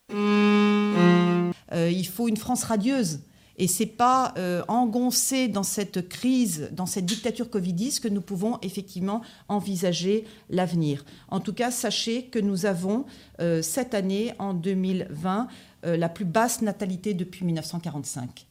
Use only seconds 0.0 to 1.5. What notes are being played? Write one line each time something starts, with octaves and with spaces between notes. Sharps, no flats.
G#3
F3